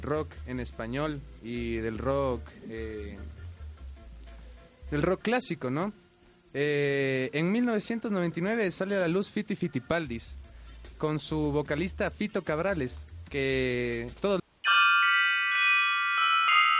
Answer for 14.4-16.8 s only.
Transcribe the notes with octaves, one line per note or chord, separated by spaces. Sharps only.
D6 F6 G6 A6 D#7 F#7
B6 C#7
F#6 D#7
E6
D#6 C7 C#7 F7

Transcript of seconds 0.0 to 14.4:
rock en español y del rock, eh, del rock clásico, ¿no? Eh, en 1999 sale a la luz Fito y Fitipaldis con su vocalista Fito Cabrales, que todos